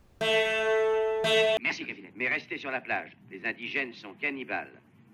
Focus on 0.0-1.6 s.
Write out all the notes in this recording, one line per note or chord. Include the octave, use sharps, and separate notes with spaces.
A3
A3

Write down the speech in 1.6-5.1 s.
Merci, capitaine. Mais restez sur la plage. Les indigènes sont cannibales.